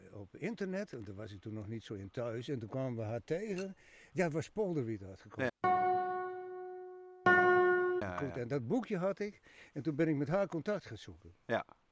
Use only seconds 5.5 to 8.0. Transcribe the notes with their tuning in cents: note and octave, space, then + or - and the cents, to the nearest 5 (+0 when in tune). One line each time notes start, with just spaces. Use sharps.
F#4 -15
F#4 -40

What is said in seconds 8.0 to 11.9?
Ja. En dat boekje had ik. En toen ben ik met haar contact gaan zoeken. Ja.